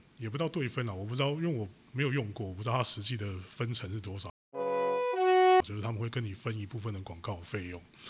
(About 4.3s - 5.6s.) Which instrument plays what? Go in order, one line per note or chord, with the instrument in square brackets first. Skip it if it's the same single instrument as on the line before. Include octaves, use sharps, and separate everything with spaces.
[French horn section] C#3 F#3 B4
F#4